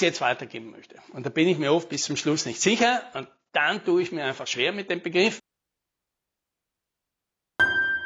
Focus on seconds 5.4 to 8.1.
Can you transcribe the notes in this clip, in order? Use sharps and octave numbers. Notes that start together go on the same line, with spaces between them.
G6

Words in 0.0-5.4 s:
jetzt weitergeben möchte. Und da bin ich mir oft bis zum Schluss nicht sicher, und dann tue ich mir einfach schwer mit dem Begriff,